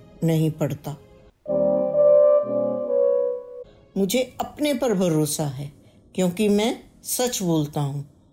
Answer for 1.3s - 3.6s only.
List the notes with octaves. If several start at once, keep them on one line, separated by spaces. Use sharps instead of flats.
D#2 D#3 G3 C4 C5 D5
C5 D5
B2 G#3 C#4 C5 D5
B4 C#5